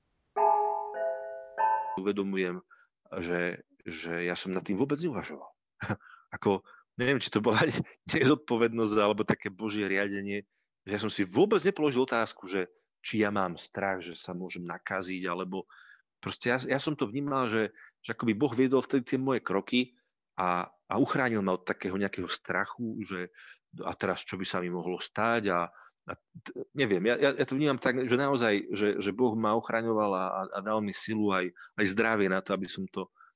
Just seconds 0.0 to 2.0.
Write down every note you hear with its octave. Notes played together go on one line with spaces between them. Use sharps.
G#4 E5 F#5 G#5 A5 B5
C5 E5
C#5 D#5 A5 B5